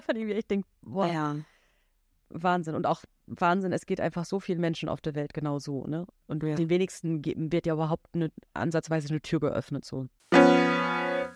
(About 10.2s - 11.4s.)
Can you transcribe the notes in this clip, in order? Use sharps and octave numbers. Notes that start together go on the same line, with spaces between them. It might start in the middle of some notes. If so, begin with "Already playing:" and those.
F3 B3 C#4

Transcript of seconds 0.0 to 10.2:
weil ich echt denke, boah. Ja. Wahnsinn. Und auch Wahnsinn, es geht einfach so vielen Menschen auf der Welt genau so, ne? Und ja. den wenigsten wird ja überhaupt eine, ansatzweise eine Tür geöffnet, so.